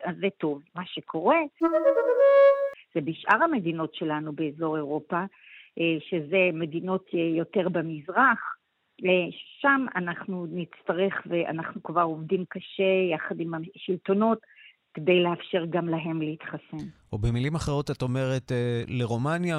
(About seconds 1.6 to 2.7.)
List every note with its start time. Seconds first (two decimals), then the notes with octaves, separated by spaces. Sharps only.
1.61 E4
1.72 D#5
1.84 C#5
1.96 A#4
2.06 B4
2.18 C#5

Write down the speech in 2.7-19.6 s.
זה בשאר המדינות שלנו באזור אירופה, אה, שזה מדינות אה, יותר במזרח, שם אנחנו נצטרך, ואנחנו כבר עובדים קשה יחד עם השלטונות, כדי לאפשר גם להם להתחסן. או במילים אחרות, את אומרת, לרומניה